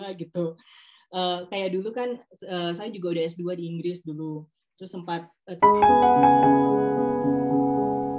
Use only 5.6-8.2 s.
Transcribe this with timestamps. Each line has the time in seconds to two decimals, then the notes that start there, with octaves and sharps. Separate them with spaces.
5.62 G#3 B5
5.82 G#5
5.89 B3
6.02 F#5
6.16 C#3
6.23 G#5
6.43 C#3 G#5
6.70 G#3
6.97 B3
7.23 C#3
7.50 C#3
7.77 G#3